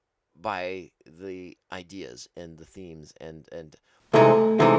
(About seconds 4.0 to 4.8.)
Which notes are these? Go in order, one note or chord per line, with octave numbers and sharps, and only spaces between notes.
C2 C3 E3 G#3 A3 D#4
C3 E3 G#3 A3 D#4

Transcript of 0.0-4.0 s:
by the ideas and the themes and and